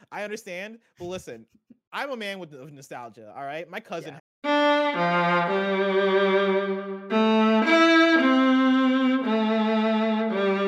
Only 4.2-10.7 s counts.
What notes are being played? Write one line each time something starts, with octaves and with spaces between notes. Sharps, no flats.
D4
F3
G3
A3
E4
C4
A3
G3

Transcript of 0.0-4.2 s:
I understand, but listen, I'm a man with, with nostalgia. All right, my cousin Yeah.